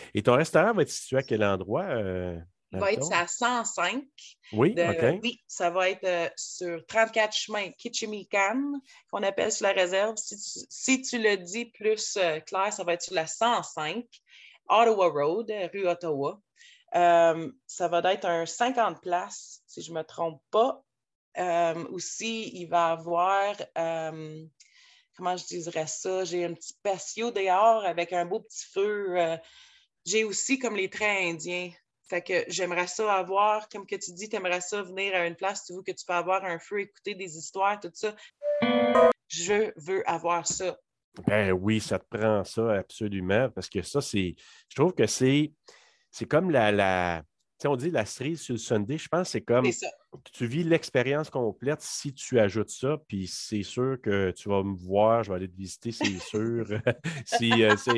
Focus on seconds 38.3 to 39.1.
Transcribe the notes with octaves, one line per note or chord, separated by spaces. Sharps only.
D5
A#3 B3
B4 C5 D#5 E5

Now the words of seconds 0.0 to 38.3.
Et ton restaurant va être situé à quel endroit? Va être à 105. Oui, OK. Oui, ça va être euh, sur 34 chemins Kitchimikan, qu'on appelle sur la réserve. Si tu, le dis plus euh, clair, ça va être sur la 105, Ottawa Road, rue Ottawa. Euh, ça va être un 50 places, si je ne me trompe pas. aussi, il va y avoir comment je dirais ça, j'ai un petit patio dehors avec un beau petit feu. j'ai aussi comme les trains indiens. Fait que j'aimerais ça avoir, comme que tu dis, tu aimerais ça venir à une place, tu veux que tu peux avoir un feu, écouter des histoires, tout ça.